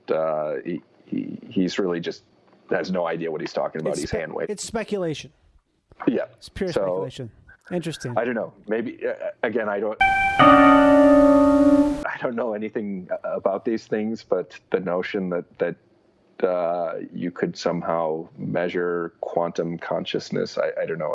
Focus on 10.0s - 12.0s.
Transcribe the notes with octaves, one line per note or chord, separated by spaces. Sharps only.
G5
C#4 D4 D5 D#5 F#5